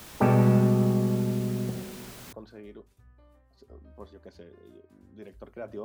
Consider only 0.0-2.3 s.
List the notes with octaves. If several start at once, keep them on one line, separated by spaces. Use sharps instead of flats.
B2 G3 G#3 G4 A4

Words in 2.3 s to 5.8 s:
conseguir pues yo qué sé, director creativo